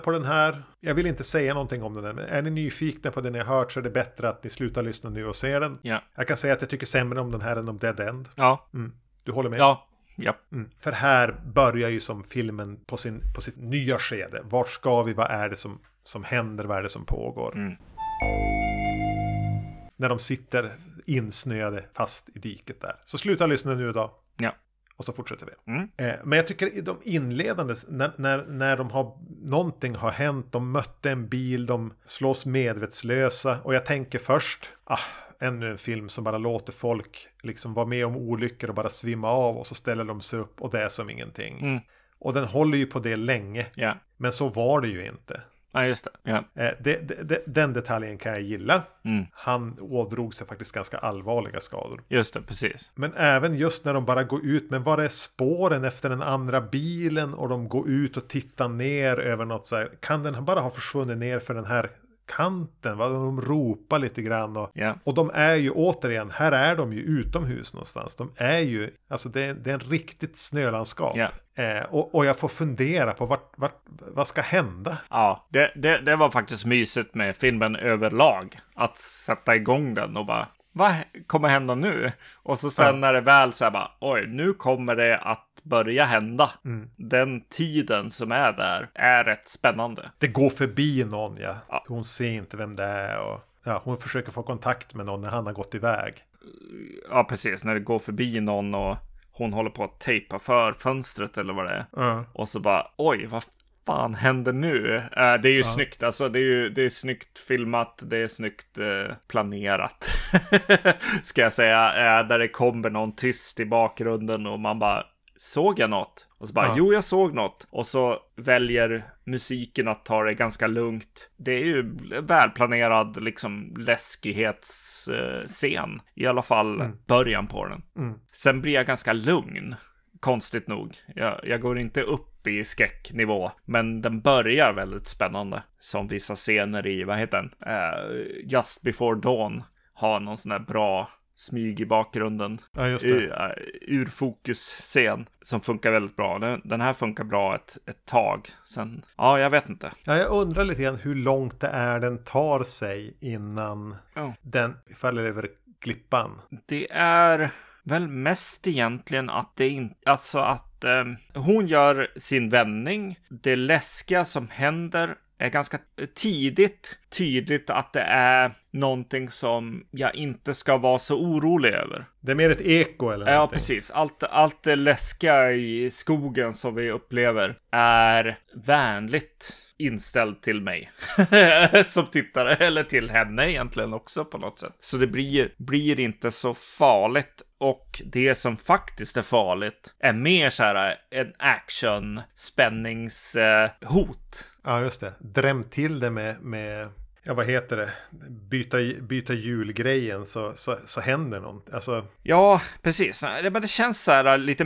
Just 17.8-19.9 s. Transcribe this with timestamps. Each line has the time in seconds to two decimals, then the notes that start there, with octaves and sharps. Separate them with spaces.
17.98 A5
18.20 G#1 F5 C#7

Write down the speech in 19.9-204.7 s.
När de sitter insnöade fast i diket där. Så sluta lyssna nu då. Ja. Och så fortsätter vi. Mm. Eh, men jag tycker i de inledande, när, när, när de har, någonting har hänt, de mötte en bil, de slås medvetslösa. Och jag tänker först, ah, ännu en film som bara låter folk liksom vara med om olyckor och bara svimma av och så ställer de sig upp och det är som ingenting. Mm. Och den håller ju på det länge. Ja. Men så var det ju inte. Ja, just det. Ja. Eh, det, det, det, den detaljen kan jag gilla. Mm. Han ådrog sig faktiskt ganska allvarliga skador. Just det, precis. Men även just när de bara går ut, men var är spåren efter den andra bilen och de går ut och tittar ner över något så här. Kan den bara ha försvunnit ner för den här kanten? Va? De ropar lite grann och, Ja. och de är ju återigen, här är de ju utomhus någonstans. De är ju, alltså det är, det är en riktigt snölandskap. Ja. Eh, och, och jag får fundera på vart, vart, vad ska hända? Ja, det, det, det var faktiskt mysigt med filmen överlag. Att sätta igång den och bara, vad kommer hända nu? Och så sen Ja. när det väl så här bara, oj, nu kommer det att börja hända. Mm. Den tiden som är där är rätt spännande. Det går förbi någon ja. Ja. Hon ser inte vem det är. Och, ja, hon försöker få kontakt med någon när han har gått iväg. Ja, precis, när det går förbi någon och hon håller på att tejpa för fönstret eller vad det är. Ja. Och så bara, oj, vad fan händer nu? Eh, det är ju snyggt, alltså det är ju det är snyggt filmat, det är snyggt eh, planerat. Ska jag säga, eh, där det kommer någon tyst i bakgrunden och man bara, såg jag något? Och så bara, Ja. jo jag såg något. Och så väljer musiken att ta det ganska lugnt. Det är ju välplanerad liksom läskighetsscen. I alla fall början på den. Mm. Sen blir jag ganska lugn. Konstigt nog. Jag, jag går inte upp i skräcknivå. Men den börjar väldigt spännande. Som vissa scener i, vad heter den? Eh, Just before dawn. Har någon sån där bra smyg i bakgrunden. ja, just det. uh, urfokus-scen. Som funkar väldigt bra. Den, den här funkar bra ett, ett tag. Sen, ja, jag vet inte. Ja, jag undrar lite grann hur långt det är den tar sig innan Ja. den faller över klippan. Det är väl mest egentligen att det inte, alltså att eh, hon gör sin vändning. Det läskiga som händer är ganska tidigt tydligt att det är någonting som jag inte ska vara så orolig över. Det är mer ett eko eller Ja, någonting. precis. Allt, allt det läskiga i skogen som vi upplever är vänligt inställd till mig. som tittare, eller till henne egentligen också på något sätt. Så det blir, blir inte så farligt. Och det som faktiskt är farligt är mer så här en action spänningshot. Ja, just det. Dräm till det med, med ja vad heter det, byta, byta julgrejen så, så, så händer något. Alltså, Ja, precis. Det, men det känns så här lite